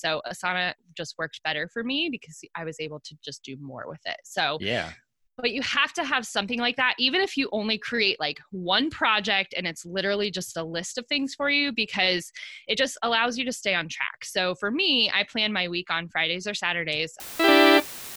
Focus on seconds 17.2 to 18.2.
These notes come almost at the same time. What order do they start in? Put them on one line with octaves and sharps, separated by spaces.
E4 G4 D4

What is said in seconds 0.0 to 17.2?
So Asana just worked better for me because I was able to just do more with with it. So, yeah. But you have to have something like that, even if you only create like one project and it's literally just a list of things for you, because it just allows you to stay on track. So for me, I plan my week on Fridays or Saturdays.